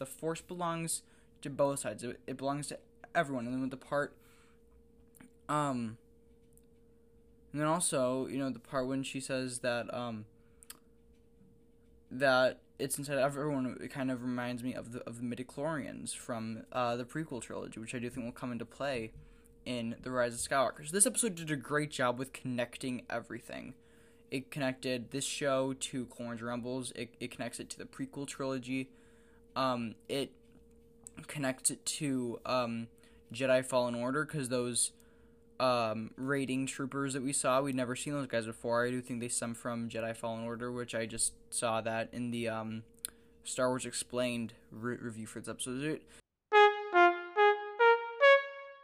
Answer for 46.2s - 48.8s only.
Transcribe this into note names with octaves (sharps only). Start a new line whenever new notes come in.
G#4
F4
G#4
A#4
C#5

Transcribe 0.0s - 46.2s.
The force belongs to both sides. It, it belongs to everyone. And then with the part um, and then also, you know, the part when she says that um, that it's inside everyone. It kind of reminds me of the of the midichlorians from uh, the prequel trilogy, which I do think will come into play in the Rise of Skywalker. So this episode did a great job with connecting everything. It connected this show to Clone Rumbles. It, it connects it to the prequel trilogy. Um, it connects it to um, Jedi Fallen Order because those um, raiding troopers that we saw. We'd never seen those guys before. I do think they stem from Jedi Fallen Order, which I just saw that in the um, Star Wars Explained re- review for this episode.